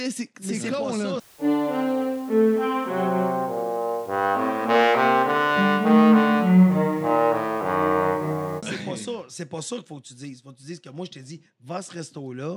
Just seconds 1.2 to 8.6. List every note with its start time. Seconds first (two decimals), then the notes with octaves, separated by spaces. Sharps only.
1.41 D3 D4
1.71 C4
2.30 A3
2.59 C4
2.89 C3 F#3
3.48 A#2
4.07 G2
4.36 A2 C4
4.66 A#2 A#3
4.95 C3
5.25 D3
5.55 G3
5.84 D#3 A3
6.13 D3
6.43 F#3
6.72 D#3
7.02 A#2
7.32 A2
7.61 F#2 D#3
8.20 F#2 D#3